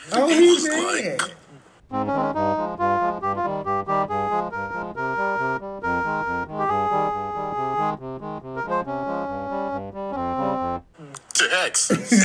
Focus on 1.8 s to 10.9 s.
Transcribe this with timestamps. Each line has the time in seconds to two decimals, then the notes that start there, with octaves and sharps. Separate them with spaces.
1.92 G#2 C4
2.07 C#4
2.14 D#3 G#3 C4
2.21 C#4
2.35 G2 D#4
2.57 F3 G#3
2.79 G2 F4
3.01 F3 G#3
3.22 G2 G4
3.36 F4
3.44 D#3 G3
3.65 G2 G4
3.87 D#3 G3 G4
4.09 G2 G#4
4.31 F3 G#3
4.52 G2 A#4
4.73 F3 G#3
4.96 C3 A#4
5.18 G3
5.38 C3
5.61 G3
5.83 F2 A#4
6.04 D#3 G#3
6.26 F2
6.47 D#3 G#3
6.58 G4
6.68 G2 G#4
6.91 D#3 G3
7.12 G2
7.35 D#3 G3
7.56 C3
7.77 D#3 G#3
7.99 C3
8.21 D#3 G#3
8.42 C3
8.56 A#4
8.64 F3 G#3
8.71 C5
8.85 C3 C#4
9.07 F3 G#3
9.28 G2
9.51 G3
9.72 G2
9.94 G3
10.11 C#4
10.15 F2 C4
10.37 C#3 G3
10.60 F2